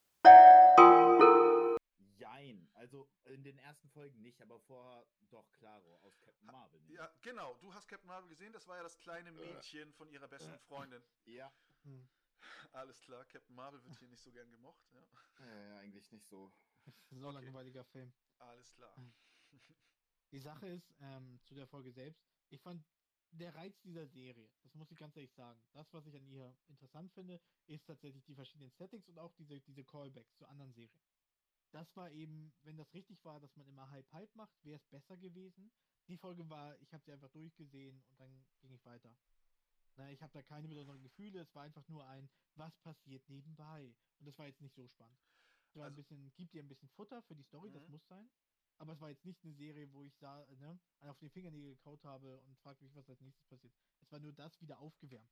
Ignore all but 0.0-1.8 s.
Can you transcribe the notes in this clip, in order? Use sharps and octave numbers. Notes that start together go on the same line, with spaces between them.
E4 C#5 D5 E5 F#5
F4 A#4 G5 G#5 C6 D#6
E4 A4 A#4